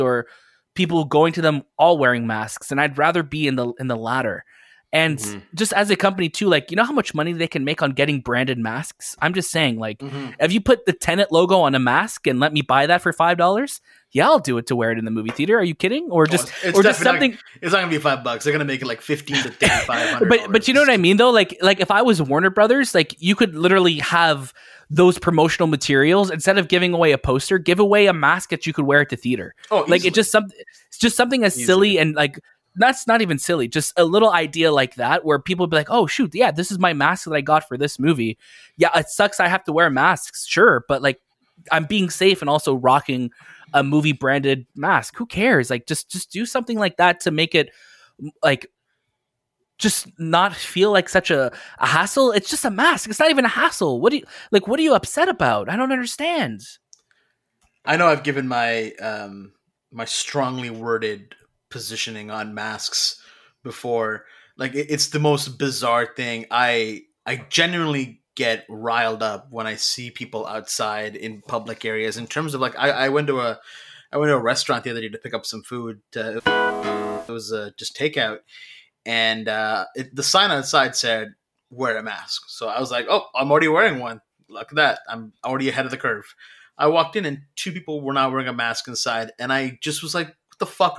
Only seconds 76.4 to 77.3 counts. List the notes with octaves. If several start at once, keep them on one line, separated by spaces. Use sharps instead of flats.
G#2 G#3 B3 E4 B4
G#2 G#3 B3 E4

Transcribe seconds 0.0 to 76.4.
or people going to them all wearing masks. And I'd rather be in the in the latter. And Mhm. just as a company too, like you know how much money they can make on getting branded masks? I'm just saying, like, Mhm. if you put the Tenet logo on a mask and let me buy that for five dollars, yeah, I'll do it to wear it in the movie theater. Are you kidding? Or just Oh, it's or just something It's not gonna be five bucks. They're gonna make it like fifteen to thirty-five hundred. but but you know what I mean though like like if I was Warner Brothers like you could literally have those promotional materials instead of giving away a poster give away a mask that you could wear at the theater Oh, like easily. it just some it's just something as Easily. silly and like that's not even silly just a little idea like that where people be like oh shoot yeah this is my mask that I got for this movie yeah it sucks I have to wear masks sure but like I'm being safe and also rocking a movie branded mask who cares like just just do something like that to make it like just not feel like such a, a hassle. It's just a mask. It's not even a hassle. What do you like? What are you upset about? I don't understand. I know I've given my um my strongly worded positioning on masks before. Like it, it's the most bizarre thing. I I genuinely get riled up when I see people outside in public areas. In terms of like, I, I went to a I went to a restaurant the other day to pick up some food. It